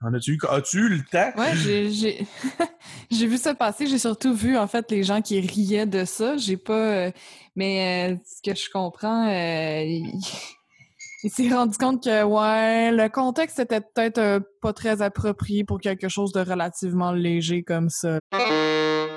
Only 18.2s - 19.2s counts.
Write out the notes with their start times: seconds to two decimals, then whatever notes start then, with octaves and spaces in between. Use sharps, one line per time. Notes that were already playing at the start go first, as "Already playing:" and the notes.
18.33 G3
18.38 B3
18.44 A3
18.50 D#3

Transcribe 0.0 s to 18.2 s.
En as-tu eu, as-tu eu le temps? Oui, j'ai, j'ai vu ça passer. J'ai surtout vu, en fait, les gens qui riaient de ça. J'ai pas... Euh, mais ce que je comprends il s'est rendu compte que ouais, le contexte était peut-être euh, pas très approprié pour quelque chose de relativement léger comme ça.